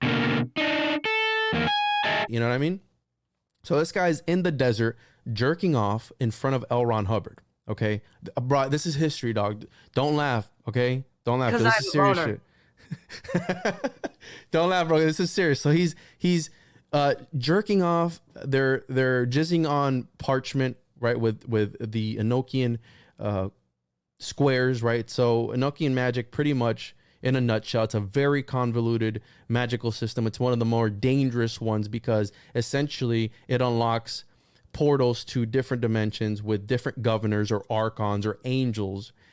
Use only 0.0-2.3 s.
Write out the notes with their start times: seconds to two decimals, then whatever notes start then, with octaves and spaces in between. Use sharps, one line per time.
0.03 B2 D3 A#3
0.57 D4 D#4
1.05 A4
1.53 E2 A#3
1.67 G#5
2.04 G#4 D#5 E5 G#5 A5